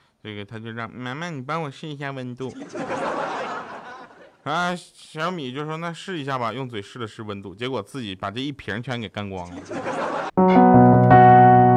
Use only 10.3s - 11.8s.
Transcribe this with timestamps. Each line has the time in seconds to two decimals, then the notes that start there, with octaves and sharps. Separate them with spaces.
10.37 F#3
10.55 B3
10.74 B2
10.93 B2
11.11 B2 F#4